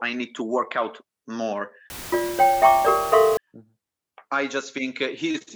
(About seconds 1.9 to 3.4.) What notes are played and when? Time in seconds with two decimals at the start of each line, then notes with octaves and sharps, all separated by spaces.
2.12 F4 D5
2.39 C#5 G5
2.62 E5 G5 A#5 C#6 D6
2.85 G4 A#4 D5
3.12 A4 A#4 E5 F5 C6 C#6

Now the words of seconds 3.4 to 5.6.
Mm-hmm. I just think uh, he is